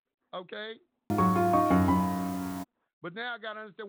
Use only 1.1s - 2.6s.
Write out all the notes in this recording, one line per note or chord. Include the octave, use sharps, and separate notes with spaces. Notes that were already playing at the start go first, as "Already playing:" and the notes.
Already playing: G#2 F4
F#3 C#6
F4
D#4 C#6
F#2
F#2 B5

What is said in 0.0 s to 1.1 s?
Okay,